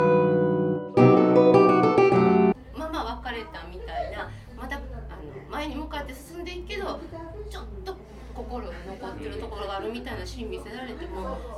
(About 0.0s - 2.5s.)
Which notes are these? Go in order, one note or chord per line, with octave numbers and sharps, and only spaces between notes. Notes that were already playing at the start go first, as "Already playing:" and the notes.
Already playing: G2 D#3 F#3 B4
C3 F#3 B3 D#4 G4
A4
B4
G4
F#4
A4
G4
F#2 F#3 A3 G4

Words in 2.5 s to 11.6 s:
まま別れたみたいなまたあの前に向かって進んでいくけどちょっと心が残ってるところがあるみたいなシーン見せられても、